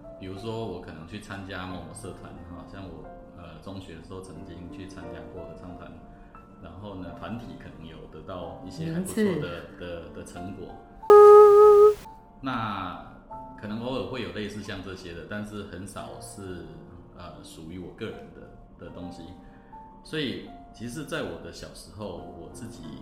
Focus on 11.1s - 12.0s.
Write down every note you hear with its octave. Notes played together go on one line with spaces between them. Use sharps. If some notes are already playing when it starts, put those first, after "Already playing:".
Already playing: G#4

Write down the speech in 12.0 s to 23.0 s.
那可能偶尔会有类似像这些的，但是很少是呃属于我个人的的东西。所以，其实，在我的小时候，我自己